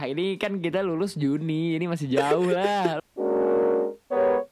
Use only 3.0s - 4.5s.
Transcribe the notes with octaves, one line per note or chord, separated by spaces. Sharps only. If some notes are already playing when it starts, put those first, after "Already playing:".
G#3 A#3 C#4 D4 F#4 A#4
G#3 B3 G4 A#4 B4 C#5